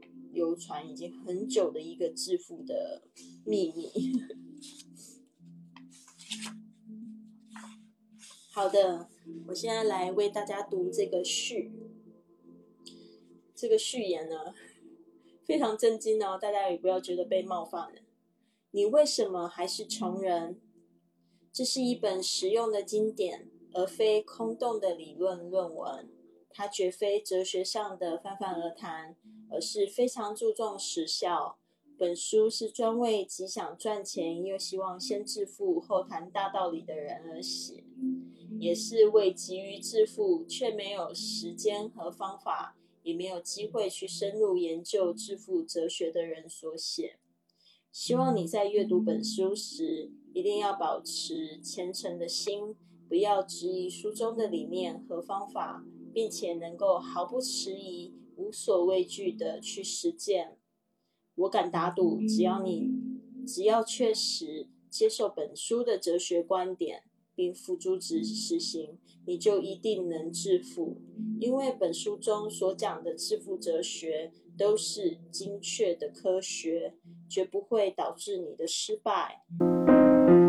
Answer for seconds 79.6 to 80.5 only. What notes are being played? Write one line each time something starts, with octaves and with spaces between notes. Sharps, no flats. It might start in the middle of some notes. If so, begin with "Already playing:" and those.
Already playing: F3 C4 D#4
C4 D#4
F3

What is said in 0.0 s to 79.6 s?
流传已经很久的一个致富的秘密。好的，我现在来为大家读这个序。这个序言呢，非常震惊哦，大家也不要觉得被冒犯了。你为什么还是穷人？这是一本实用的经典，而非空洞的理论论文。它绝非哲学上的泛泛而谈，而是非常注重实效。本书是专为极想赚钱又希望先致富后谈大道理的人而写。也是为急于致富却没有时间和方法，也没有机会去深入研究致富哲学的人所写。希望你在阅读本书时，一定要保持虔诚的心，不要质疑书中的理念和方法，并且能够毫不迟疑、无所畏惧的去实践。我敢打赌，只要你只要确实接受本书的哲学观点。并付诸执行，你就一定能致富。因为本书中所讲的致富哲学都是精确的科学，绝不会导致你的失败。